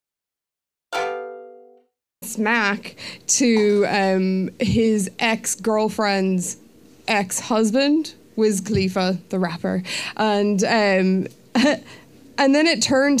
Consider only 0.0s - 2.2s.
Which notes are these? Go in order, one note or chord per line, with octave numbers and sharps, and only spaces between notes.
B3 G4 A4 F5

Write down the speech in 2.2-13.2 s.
smack to um, his ex girlfriend's ex husband, Wiz Khalifa, the rapper, and um, and then it turned